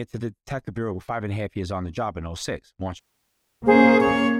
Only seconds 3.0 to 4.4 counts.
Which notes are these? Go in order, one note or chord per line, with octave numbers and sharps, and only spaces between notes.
A#3 C#4 G#4 C5
C#5 C#6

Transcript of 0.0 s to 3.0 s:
it to the Detective Bureau with five and a half years on the job in 06, March